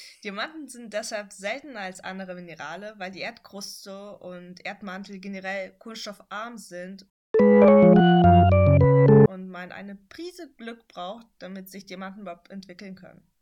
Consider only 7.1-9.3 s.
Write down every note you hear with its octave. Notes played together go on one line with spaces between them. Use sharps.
A4
G#3 B4
D5
C#5
F3
F#5
F#2 F5
D5
C#3
B4
G#3 A4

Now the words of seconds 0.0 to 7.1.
Diamanten sind deshalb seltener als andere Minerale, weil die Erdkruste und Erdmantel generell kohlenstoffarm sind